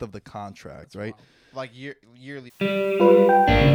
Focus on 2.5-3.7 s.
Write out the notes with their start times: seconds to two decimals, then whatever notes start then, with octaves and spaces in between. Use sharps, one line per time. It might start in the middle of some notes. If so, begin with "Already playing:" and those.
2.61 G3
3.00 F4 B4
3.29 G5
3.48 G#1 A#3 D4
3.61 C#3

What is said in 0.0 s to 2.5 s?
of the contract, right? Like year, yearly